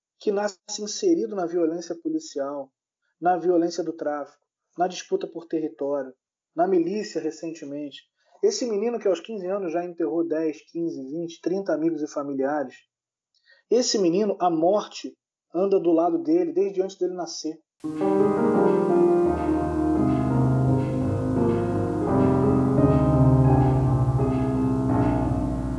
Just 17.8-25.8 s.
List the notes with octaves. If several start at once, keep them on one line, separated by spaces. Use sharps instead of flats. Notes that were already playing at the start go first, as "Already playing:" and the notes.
D#3
G3 G4
D#3 G#3 G#4
A#3 A#4
F3 G3 G4
F3 F4
D#2 D#4
F4
D#3 D#4
D#2
C2 G#3 G#4
C3 A#3 A#4
G#1 C4
G#1
F3 A#3
G#2
G#4
F1 G3 G4
F1 G#3 G#4
D2 D#4 D#5
C3
G#5
A#1 G4 G5
A#2
C2 G#4 G#5
C2
A#1
A#1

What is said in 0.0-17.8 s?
que nasce inserido na violência policial, na violência do tráfico, na disputa por território, na milícia recentemente. Esse menino que aos 15 anos já enterrou 10, 15, 20, 30 amigos e familiares. Esse menino, a morte anda do lado dele desde antes dele nascer.